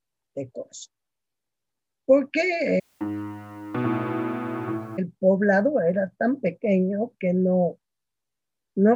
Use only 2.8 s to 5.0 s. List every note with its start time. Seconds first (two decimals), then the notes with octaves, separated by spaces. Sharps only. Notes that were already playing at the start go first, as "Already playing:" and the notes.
3.01 G#2
3.75 B2
3.84 A2
4.68 A2